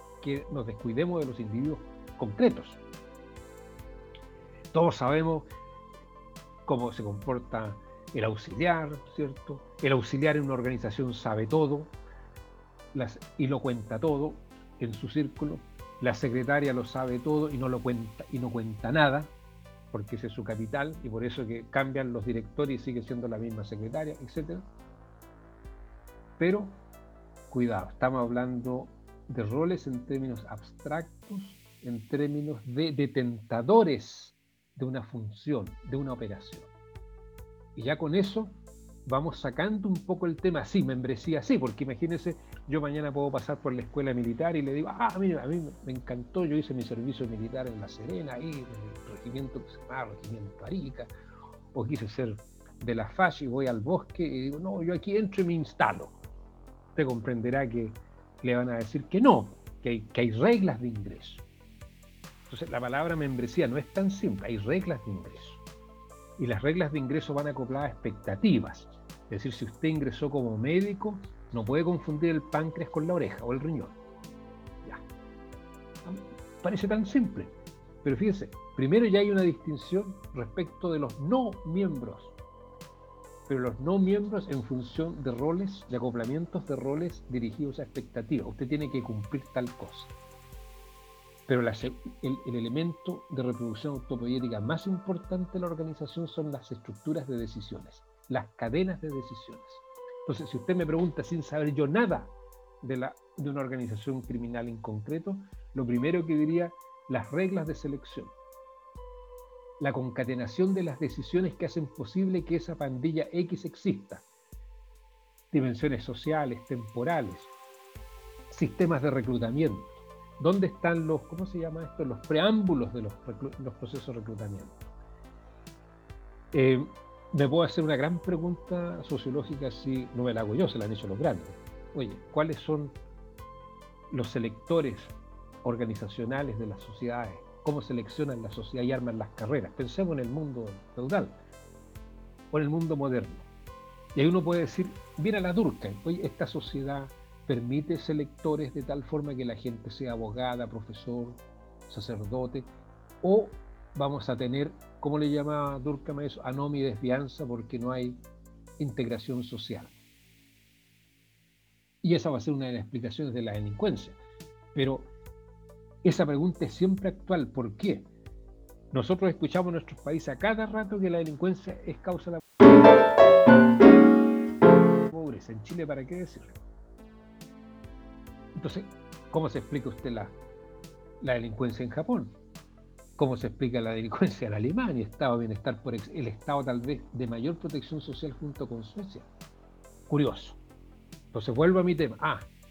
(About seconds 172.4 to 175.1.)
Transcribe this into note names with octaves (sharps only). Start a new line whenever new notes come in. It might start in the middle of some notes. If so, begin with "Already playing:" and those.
B2 G#3 A3 C#4 D4
A4 A#4 C5 D5 E5 A5
C#5 E5
A#2 C4 A5 F#6
G#3 A#3 C#4 D#4 F#4
C#3 F3 A3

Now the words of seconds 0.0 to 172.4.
que nos descuidemos de los individuos concretos. Todos sabemos cómo se comporta el auxiliar, ¿cierto? El auxiliar en una organización sabe todo y lo cuenta todo en su círculo, la secretaria lo sabe todo y no lo cuenta y no cuenta nada, porque ese es su capital y por eso que cambian los directores y sigue siendo la misma secretaria, etc. Pero cuidado, estamos hablando de roles en términos abstractos, en términos de detentadores de una función, de una operación. Y ya con eso vamos sacando un poco el tema, sí, membresía, sí, porque imagínense, yo mañana puedo pasar por la escuela militar y le digo, ah, mira, a mí me encantó, yo hice mi servicio militar en La Serena, ahí, en el regimiento que se llama Regimiento Arica, o quise ser de la FASH y voy al bosque y digo, no, yo aquí entro y me instalo. Usted comprenderá que le van a decir que no, que hay, que hay reglas de ingreso. Entonces, la palabra membresía no es tan simple, hay reglas de ingreso. Y las reglas de ingreso van acopladas a expectativas. Es decir, si usted ingresó como médico, no puede confundir el páncreas con la oreja o el riñón. Ya. Parece tan simple. Pero fíjese, primero ya hay una distinción respecto de los no miembros. Pero los no miembros en función de roles, de acoplamientos de roles dirigidos a expectativas. Usted tiene que cumplir tal cosa. Pero el, elemento de reproducción autopoética más importante de la organización son las estructuras de decisiones, las cadenas de decisiones. Entonces, si usted me pregunta sin saber yo nada de, de una organización criminal en concreto, lo primero que diría, las reglas de selección, la concatenación de las decisiones que hacen posible que esa pandilla X exista, dimensiones sociales, temporales, sistemas de reclutamiento, ¿Dónde están los, ¿cómo se llama esto? Los preámbulos de los, procesos de reclutamiento. Eh, me puedo hacer una gran pregunta sociológica si no me la hago yo, se la han hecho los grandes. Oye, ¿cuáles son los selectores organizacionales de las sociedades? ¿Cómo seleccionan la sociedad y arman las carreras? Pensemos en el mundo feudal o en el mundo moderno. Y ahí uno puede decir, mira la Durkheim, oye, esta sociedad permite selectores de tal forma que la gente sea abogada, profesor, sacerdote, o vamos a tener, como le llama Durkheim eso, anomia y desvianza porque no hay integración social. Y esa va a ser una de las explicaciones de la delincuencia. Pero esa pregunta es siempre actual. ¿Por qué? Nosotros escuchamos en nuestros países a cada rato que la delincuencia es causa de la